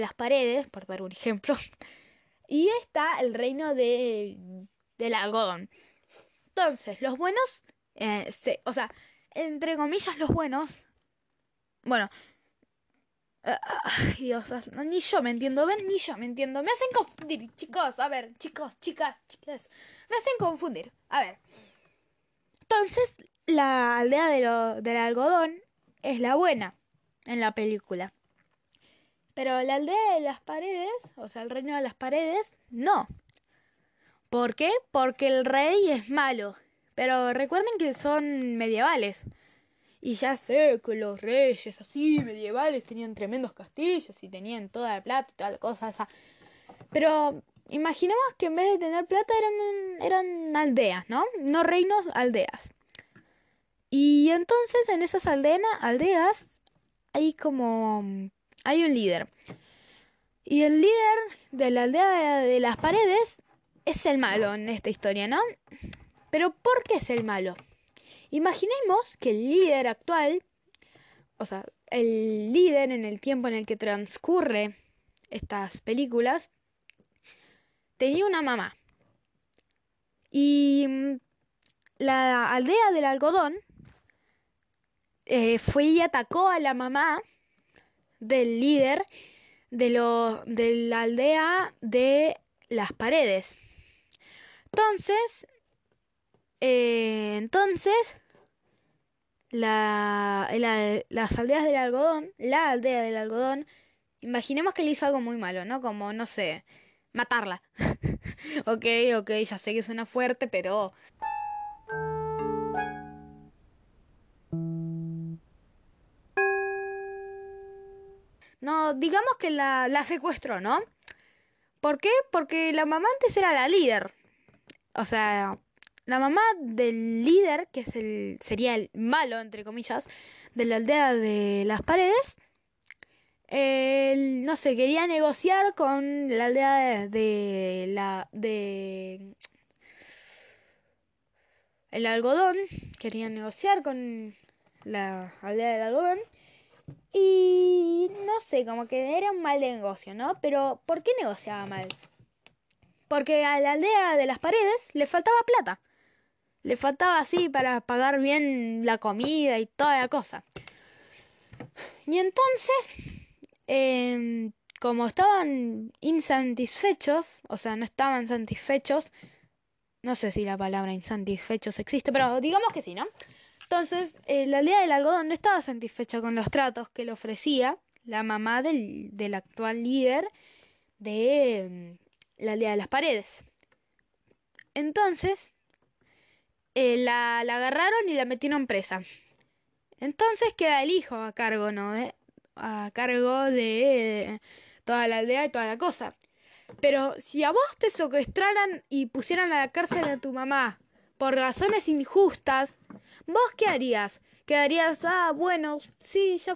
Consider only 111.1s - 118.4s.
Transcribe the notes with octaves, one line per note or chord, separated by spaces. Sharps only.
G#5 A5
D2 D#3 A4 G6
A3 D4 G#4
F#5 G#5
E3
G4 G5 G#6 D#7